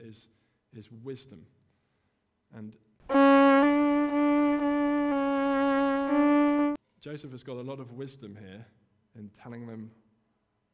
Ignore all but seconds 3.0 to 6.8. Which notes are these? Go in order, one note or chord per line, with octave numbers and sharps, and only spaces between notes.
C#4
D4
D4
D4
C#4
D4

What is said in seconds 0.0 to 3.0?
is, is wisdom. And